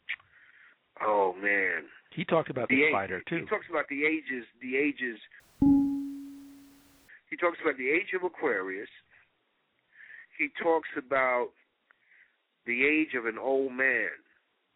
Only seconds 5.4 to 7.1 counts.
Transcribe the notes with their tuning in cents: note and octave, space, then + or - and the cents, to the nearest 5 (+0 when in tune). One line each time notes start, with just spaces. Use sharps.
C#4 +10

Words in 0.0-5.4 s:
oh man, He talked about the, age- spider too. He talks about the ages. The ages.